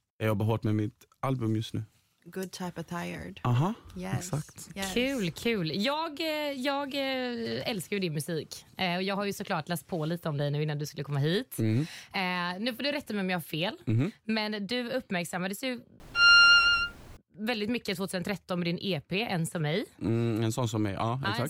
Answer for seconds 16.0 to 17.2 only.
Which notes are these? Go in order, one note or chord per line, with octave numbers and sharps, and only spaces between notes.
F6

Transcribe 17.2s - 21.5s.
väldigt mycket 2013 med din EP En som mig. Mm, en sån som mig, ja Ja, en exakt.